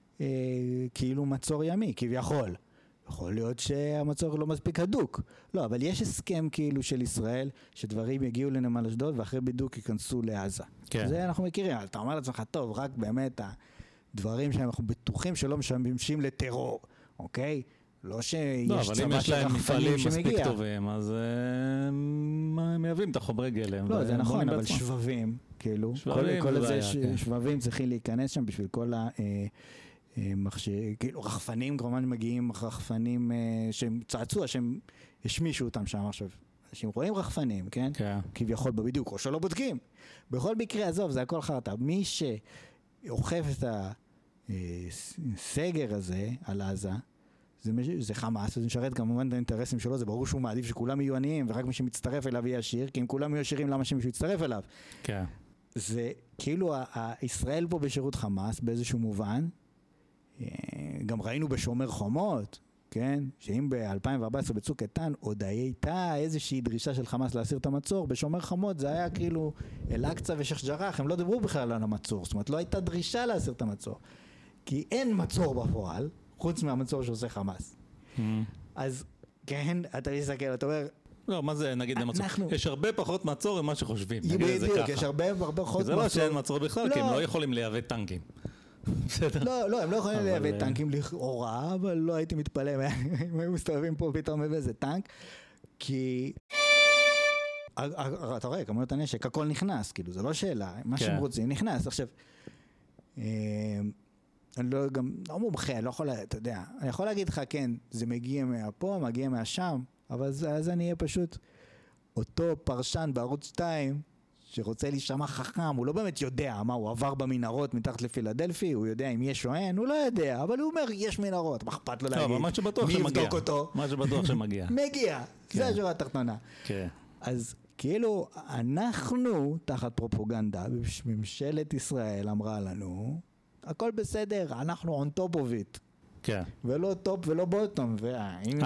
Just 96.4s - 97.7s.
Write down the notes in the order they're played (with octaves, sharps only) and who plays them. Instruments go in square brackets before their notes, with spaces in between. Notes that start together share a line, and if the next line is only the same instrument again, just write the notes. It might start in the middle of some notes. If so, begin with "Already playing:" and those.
[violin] D5 D6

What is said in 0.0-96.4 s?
אה, כאילו מצור ימי, כביכול. יכול להיות שהמצור לא מספיק הדוק. לא, אבל יש הסכם כאילו של ישראל, שדברים יגיעו לנמל אשדוד ואחרי בידוק ייכנסו לעזה. כן. זה אנחנו מכירים, אבל אתה אומר לעצמך, טוב, רק באמת הדברים שאנחנו בטוחים שלא משמשים לטרור, אוקיי? לא שיש לא, אבל אם צבא יש של להם רחפנים מפעלים מספיק שמגיע. טובים, אז אה, הם מייבאים את החומרי גלם. לא, זה נכון, אבל. שבבים, כאילו, שבבים כל, כל זה כן. שבבים צריכים להיכנס שם בשביל כל ה... אה, אה, מכשיר, כאילו רחפנים כמובן מגיעים רחפנים שהם צעצוע שהם השמישו אותם שם עכשיו. אנשים רואים רחפנים, כן? כן. כביכול בדיוק, או שלא בודקים. בכל מקרה, עזוב, זה הכל חרטא. מי שאוכף את הסגר הזה על עזה, זה, זה חמאס, זה משרת כמובן את האינטרסים שלו, זה ברור שהוא מעדיף שכולם יהיו עניים ורק מי שמצטרף אליו יהיה עשיר, כי אם כולם יהיו עשירים למה שמישהו יצטרף אליו? כן. זה כאילו ישראל פה בשירות חמאס באיזשהו מובן. אה, גם ראינו בשומר חומות, כן? שאם ב-2014 בצוק איתן עוד הייתה איזושהי דרישה של חמאס להסיר את המצור, בשומר חומות זה היה כאילו אל-אקצא ושייח' ג'ראח, הם לא דיברו בכלל על המצור, זאת אומרת לא הייתה דרישה להסיר את המצור. כי אין מצור בפועל, חוץ מהמצור שעושה חמאס. אז כן, אתה מסתכל, אתה אומר, לא, מה זה נגיד? אנחנו- יש הרבה פחות מצור ממה שחושבים. בדיוק. יש הרבה הרבה פחות זה לא שאין מצור בכלל, כי הם לא. לא יכולים לייבא טנקים. בסדר. לא, לא, הם לא יכולים לייבא אה, טנקים לכאורה, אבל לא הייתי מתפלא אם היו מסתובבים פה פתאום עם איזה טנק. כי